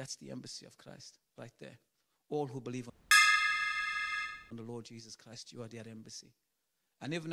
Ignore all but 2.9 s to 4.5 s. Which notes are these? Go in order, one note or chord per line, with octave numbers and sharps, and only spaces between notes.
D#6 G#6 A6 C7 E7